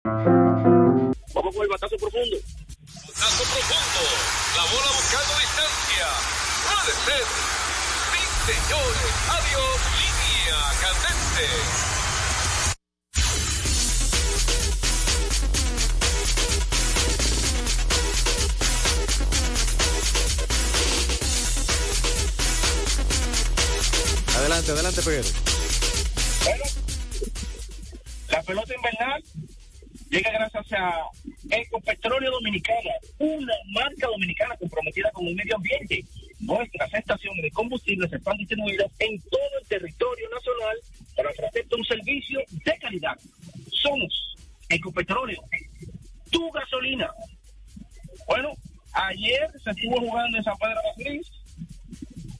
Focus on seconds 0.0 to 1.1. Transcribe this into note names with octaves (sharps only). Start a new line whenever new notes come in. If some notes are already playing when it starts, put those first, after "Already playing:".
A2
F3 C4 F4
A2
F3 B3 F4
C3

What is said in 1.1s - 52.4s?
Vamos con el batazo profundo. Batazo profundo. La bola buscando distancia. Puede ser. Sí, señores. Adiós. Línea candente. Adelante, adelante. Bueno, la pelota invernal llega gracias a Ecopetróleo Dominicana, una marca dominicana comprometida con el medio ambiente. Nuestras estaciones de combustibles están distribuidas en todo el territorio nacional para ofrecerte un servicio de calidad. Somos Ecopetróleo, tu gasolina. Bueno, ayer se estuvo jugando en San Pedro de Macorís